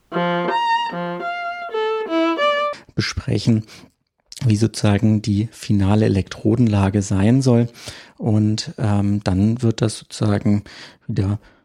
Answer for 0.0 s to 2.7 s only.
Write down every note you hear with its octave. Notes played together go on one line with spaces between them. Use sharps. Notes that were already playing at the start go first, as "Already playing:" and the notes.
F3
A#5
F3
F5
A4
E4
D5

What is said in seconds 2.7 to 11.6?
besprechen, wie sozusagen die finale Elektrodenlage sein soll. Und ähm, dann wird das sozusagen wieder